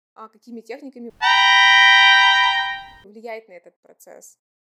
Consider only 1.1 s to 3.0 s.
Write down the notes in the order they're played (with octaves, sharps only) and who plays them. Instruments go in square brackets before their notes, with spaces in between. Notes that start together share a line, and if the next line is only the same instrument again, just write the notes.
[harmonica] G5 A#5 B5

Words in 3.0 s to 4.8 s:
влиять на этот процесс.